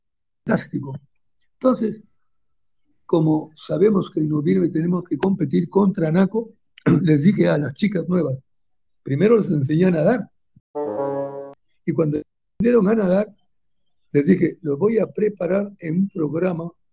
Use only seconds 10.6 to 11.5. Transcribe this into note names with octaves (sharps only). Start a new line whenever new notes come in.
D3
G#2
C#3